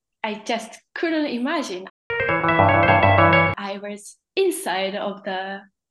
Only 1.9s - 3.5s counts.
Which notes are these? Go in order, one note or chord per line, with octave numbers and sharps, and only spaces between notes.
A#4
C5
E3 C#5
E3 E5
G2
C#5
E3
C5
G2 C#5
G2 E5
E3 C#5
C#5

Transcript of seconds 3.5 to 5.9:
I was inside of the